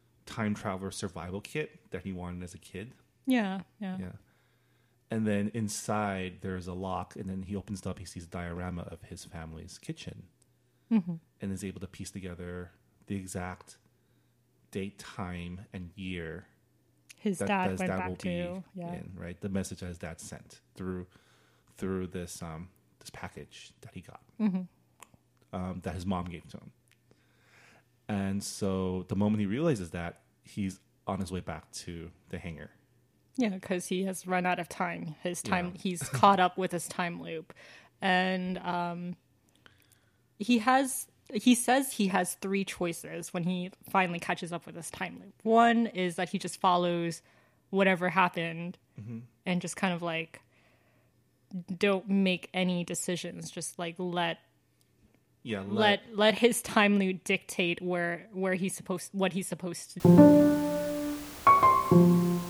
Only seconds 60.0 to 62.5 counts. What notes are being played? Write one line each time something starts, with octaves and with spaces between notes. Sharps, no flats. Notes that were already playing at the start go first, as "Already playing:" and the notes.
F3
D4
C#6
C6
F3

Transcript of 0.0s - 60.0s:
time traveler survival kit that he wanted as a kid. yeah yeah Yeah. And then inside there's a lock, and then he opens it up. He sees a diorama of his family's kitchen, and is able to piece together the exact date, time, and year his that, dad that his went dad back will to be yeah in, right? The message that his dad sent through through this um this package that he got um, that his mom gave to him. And so the moment he realizes that, he's on his way back to the hangar. Yeah, because he has run out of time. His time, Yeah. he's caught up with his time loop, and um, he has. He says he has three choices when he finally catches up with his time loop. One is that he just follows whatever happened and just kind of like don't make any decisions. Just like let Yeah, let let his time loop dictate where where he's supposed what he's supposed to